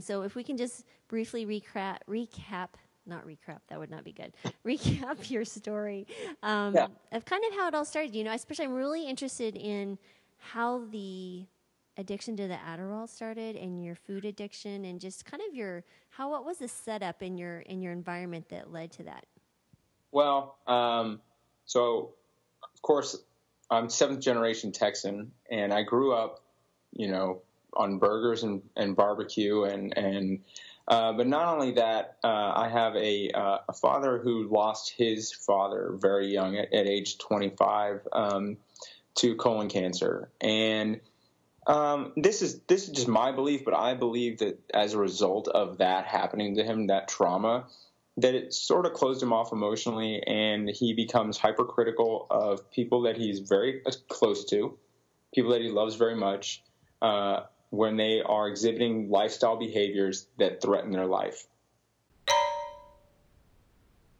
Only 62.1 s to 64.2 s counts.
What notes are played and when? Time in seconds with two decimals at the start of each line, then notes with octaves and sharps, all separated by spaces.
62.28 C#5 D5 A#5 B5